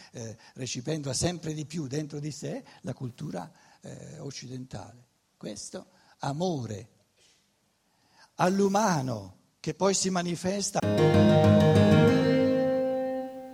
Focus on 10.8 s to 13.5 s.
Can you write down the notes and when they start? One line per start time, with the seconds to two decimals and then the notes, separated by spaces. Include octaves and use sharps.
10.82 G#2 D#4
10.98 D#3 F4
11.14 G#2 D#4
11.29 D#3
11.44 G#2
11.60 D#3
11.75 G#2 G#3
11.91 D#3 A#3
12.07 C4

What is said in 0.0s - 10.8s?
eh, recipendola sempre di più dentro di sé la cultura eh, occidentale. Questo amore all'umano che poi si manifesta